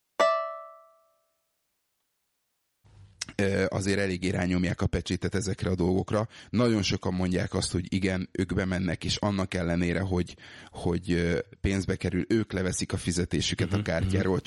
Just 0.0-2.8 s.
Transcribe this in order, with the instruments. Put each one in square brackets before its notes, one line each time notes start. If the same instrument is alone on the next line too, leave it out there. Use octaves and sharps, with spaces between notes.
[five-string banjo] D5 E5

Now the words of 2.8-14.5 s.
azért eléggé rányomják a pecsétet ezekre a dolgokra. Nagyon sokan mondják azt, hogy igen, ők bemennek, és annak ellenére, hogy, hogy pénzbe kerül, ők leveszik a fizetésüket uh-huh, a mhm, kártyáról, uh-huh.